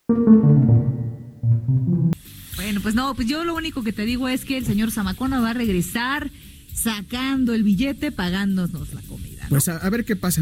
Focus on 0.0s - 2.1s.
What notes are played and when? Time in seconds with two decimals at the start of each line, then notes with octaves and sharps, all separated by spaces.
0.09 A#3
0.27 A3
0.43 D3
0.56 C3
0.69 A#2
1.43 A#2
1.69 C3
1.87 F3
1.93 E3